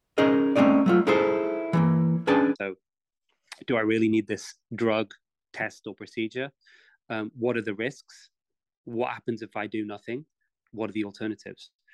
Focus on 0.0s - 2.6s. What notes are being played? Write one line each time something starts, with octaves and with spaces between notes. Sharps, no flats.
C#4 D#4 G#4 A#4 D#5
A3 C4 C#4 D#4 D5
F#3 A3 F4
D#4 E4 G#4 A4 C5 E5
E3 A3 A#3
C#4 D4 G#4 B4 G5 A5